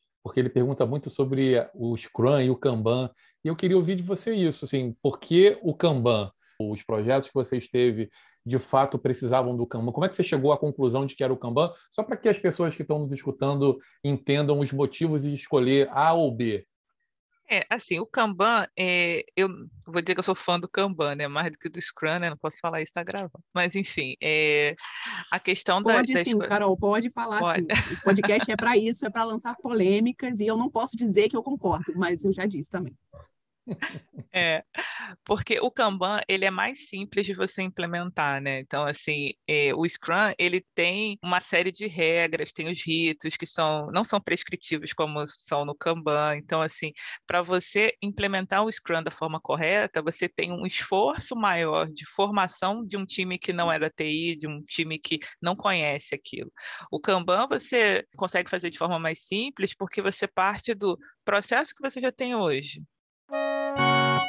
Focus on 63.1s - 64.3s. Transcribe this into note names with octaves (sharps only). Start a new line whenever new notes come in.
C#4 D#5
C#3 A#3 F#4 F#5 C#6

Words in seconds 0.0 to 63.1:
porque ele pergunta muito sobre o Scrum e o Kanban E eu queria ouvir de você isso, assim, por que o Kanban, os projetos que você esteve, de fato precisavam do Kanban? Como é que você chegou à conclusão de que era o Kanban? Só para que as pessoas que estão nos escutando entendam os motivos de escolher A ou B. É, assim, o Kanban, é, eu vou dizer que eu sou fã do Kanban, né? Mais do que do Scrum, né? Não posso falar isso, tá gravando. Mas, enfim, é, a questão pode da... Pode sim, Carol, pode falar pode. sim. Esse podcast é para isso, é para lançar polêmicas, e eu não posso dizer que eu concordo, mas eu já disse também. É, porque o Kanban ele é mais simples de você implementar, né? Então, assim, é, o Scrum ele tem uma série de regras, tem os ritos que são não são prescritivos como são no Kanban. Então, assim, para você implementar o Scrum da forma correta, você tem um esforço maior de formação de um time que não era TI, de um time que não conhece aquilo. O Kanban você consegue fazer de forma mais simples porque você parte do processo que você já tem hoje.